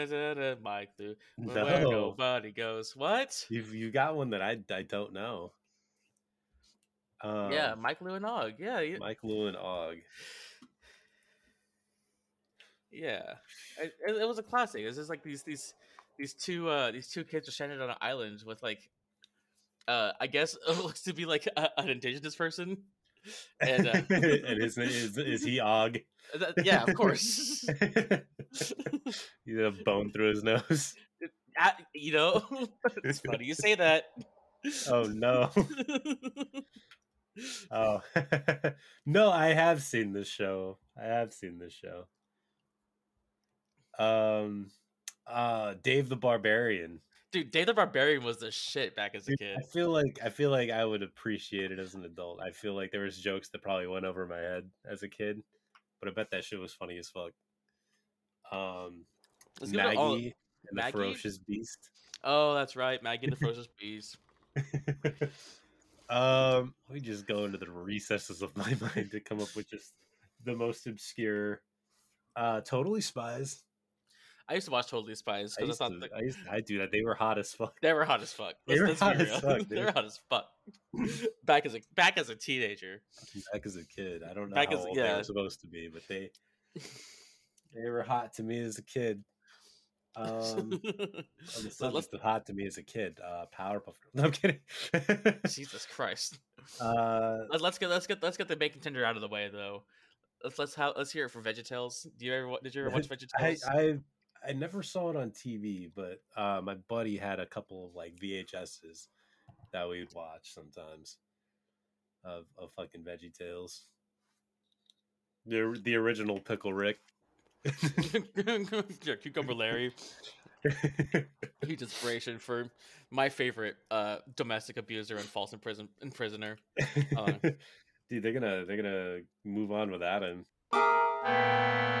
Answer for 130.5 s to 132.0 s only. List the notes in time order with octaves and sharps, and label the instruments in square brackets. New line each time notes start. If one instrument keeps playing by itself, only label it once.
[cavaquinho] G#4 E5 D6 [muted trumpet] A#4
[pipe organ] A#2 A3 B3 [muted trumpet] G5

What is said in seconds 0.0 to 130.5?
Mike Lu. No. Where nobody goes. What? You've you got one that I I don't know. Um, yeah, Mike Lu and Og. Yeah, yeah. Mike Lu and Og. yeah. It, it, it was a classic. It's just like these these these two uh these two kids are stranded on an island with like uh I guess it looks to be like a, an indigenous person. And uh, and his name is is he Og? that, yeah, of course. He had a bone through his nose. You know, it's funny you say that. Oh no. Oh no, I have seen this show. I have seen this show. Um, uh, Dave the Barbarian. Dude, Dave the Barbarian was the shit back as a kid. I feel like I feel like I would appreciate it as an adult. I feel like there was jokes that probably went over my head as a kid, but I bet that shit was funny as fuck. Um, Let's it all- Maggie and the Maggie? Ferocious Beast. Oh, that's right, Maggie and the Ferocious Beast. um, let me just go into the recesses of my mind to come up with just the most obscure. Uh, totally spies. I used to watch Totally Spies I because I used to, the, I, used, I do that. They were hot as fuck. they were hot as fuck. They were hot as fuck, they were hot as fuck. back as a back as a teenager. Back as a kid, I don't know Back how as- old yeah. they were supposed to be, but they they were hot to me as a kid. Um, the So let's of hot to me as a kid, uh, Powerpuff. Girls. No, I'm kidding. Jesus Christ. uh, Let- Let's get let's get let's get the bacon tender out of the way though. Let's let's how let's hear it for VeggieTales. Do you ever did you ever watch VeggieTales? I I never saw it on TV, but uh, my buddy had a couple of like VHSs that we'd watch sometimes of of fucking Veggie Tales. The the original Pickle Rick. yeah, Cucumber Larry. Huge inspiration for my favorite uh, domestic abuser and false imprison imprisoner. Uh, Dude, they're gonna they're gonna move on with Adam.